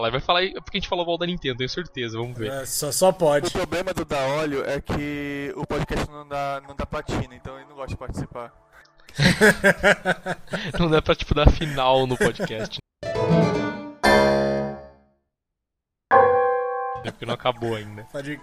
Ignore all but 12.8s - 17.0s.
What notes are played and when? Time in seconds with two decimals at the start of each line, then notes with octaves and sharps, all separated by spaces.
13.03 D5 E5
13.15 G#2 B2 E4 A4 B4
13.28 E3 F#3 A3 D#4
13.41 A3 D4 G#4 B4 D5
13.53 G#3 A#3 D4
14.04 C#2 C#3 G5 A5 C6
16.11 B4 C5 G5 C6 C#6 G#6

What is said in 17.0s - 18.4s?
né? Porque não acabou ainda. Pode